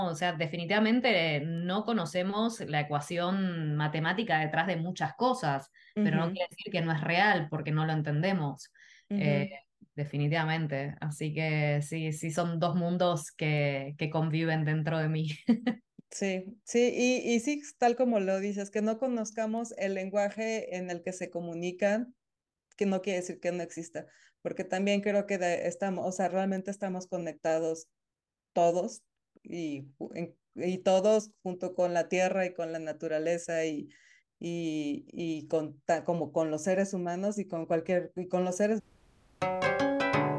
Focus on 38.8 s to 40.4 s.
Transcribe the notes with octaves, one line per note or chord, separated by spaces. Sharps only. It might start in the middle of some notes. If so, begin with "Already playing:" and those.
F#3
G3 C5 C#5
C#4
B4 E5 G5
B2 D3 F#3 G#3 A3